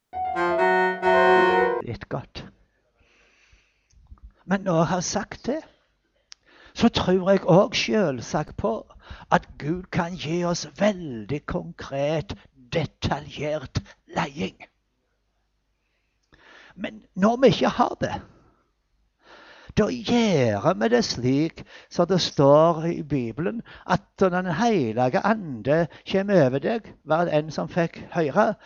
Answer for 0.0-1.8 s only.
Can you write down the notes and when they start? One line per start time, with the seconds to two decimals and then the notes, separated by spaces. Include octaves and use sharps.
0.13 F#5
0.25 F5
0.35 F3 F5
0.47 E5
0.58 F#3
1.02 F#3 E5
1.14 C5
1.24 F#4
1.36 F4
1.47 A#4
1.58 B4